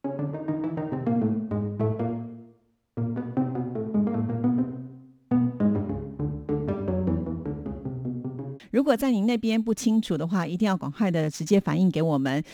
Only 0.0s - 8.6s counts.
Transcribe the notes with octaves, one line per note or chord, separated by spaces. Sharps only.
C#3 C#4
D3 D4
D#3 D#4
D#3 D#4
E3 E4
D#3 D#4
C3 C4
A#2 A#3
A2 A3
G#2 G#3
A2 A3
A#2 A#3
A#2 A#3
B2 B3
C3 C4
B2 B3
A2 A3
G#2 G#3
A#3
A2 A3
A#2 A#3
B2 B3
C3 C4
B2 B3
G#2 G#3
G2 G3
C#2 C#3
D2 D3
D2 D3
G2 G3
F#2 F#3
E2 E3
E2 E3
D2 D3
C#2 C#3
C3
B2
C3
C#3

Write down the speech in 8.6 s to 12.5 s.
如果在您那边不清楚的话，一定要赶快的直接反映给我们。